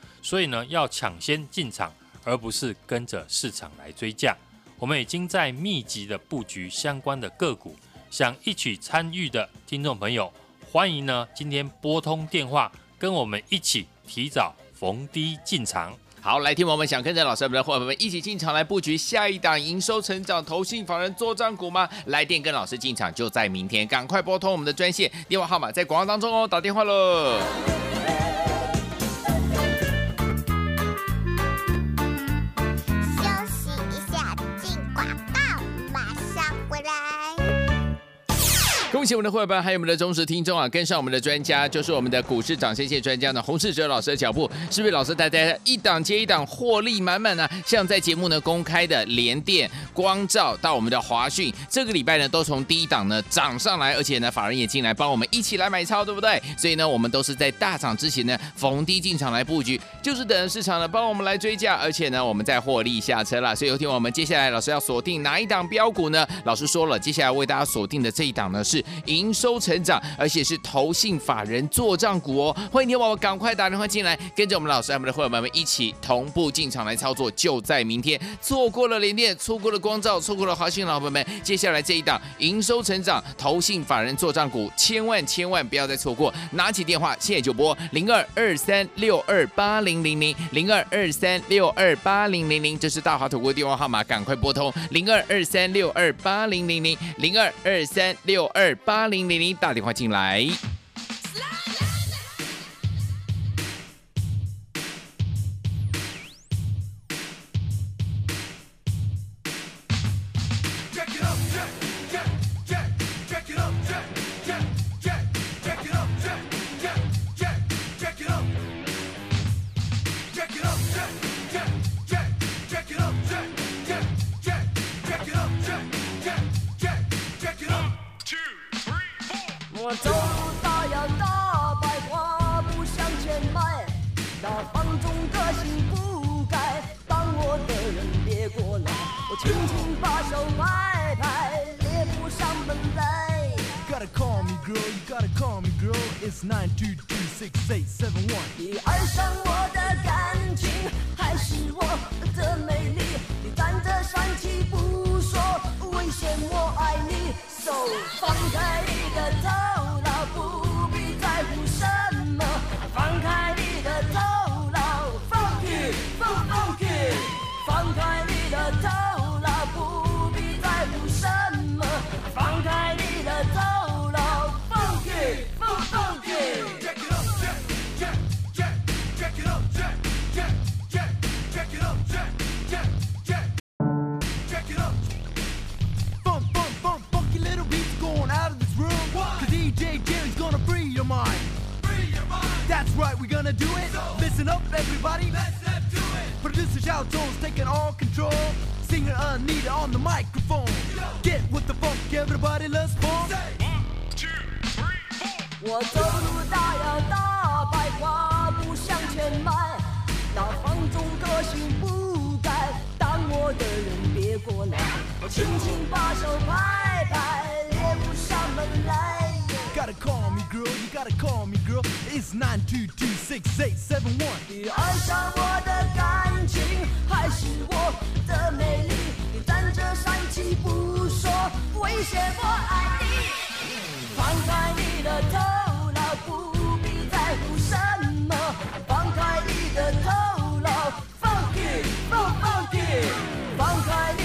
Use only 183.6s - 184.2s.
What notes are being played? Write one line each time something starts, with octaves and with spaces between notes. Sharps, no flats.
D3